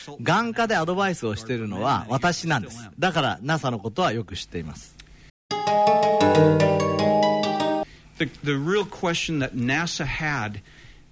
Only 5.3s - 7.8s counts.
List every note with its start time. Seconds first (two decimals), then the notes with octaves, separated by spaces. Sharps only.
5.51 G#4
5.67 G#3
5.87 A3
6.02 G#3
6.20 G2
6.35 D#3
6.60 G3
6.80 C#5
6.99 G#3
7.23 B5
7.43 G4
7.60 D#4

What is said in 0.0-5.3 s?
眼科でアドバイスをしているのは私なんです。だから NASA のことはよく知っています。